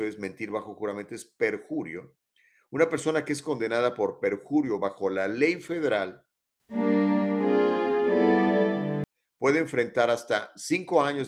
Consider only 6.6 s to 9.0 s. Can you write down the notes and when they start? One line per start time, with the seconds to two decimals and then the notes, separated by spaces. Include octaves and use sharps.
6.73 G3 A#3 D4
7.41 C4 F4 G#4
8.06 G3 B3 E4 A4 D5
8.74 D3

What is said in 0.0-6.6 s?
es mentir bajo juramento, es perjurio, una persona que es condenada por perjurio bajo la ley federal